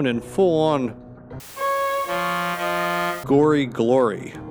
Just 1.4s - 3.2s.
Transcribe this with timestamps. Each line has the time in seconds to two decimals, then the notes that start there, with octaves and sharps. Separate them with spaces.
1.58 C#5
2.07 F3 C#5
2.57 F3 D#5